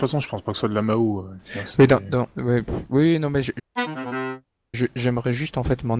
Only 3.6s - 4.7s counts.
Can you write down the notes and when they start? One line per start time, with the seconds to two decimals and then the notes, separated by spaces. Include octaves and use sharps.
3.77 B3
3.85 D#3
3.94 C3
4.03 B2
4.12 C3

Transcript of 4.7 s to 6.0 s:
j'aimerais juste en fait m'en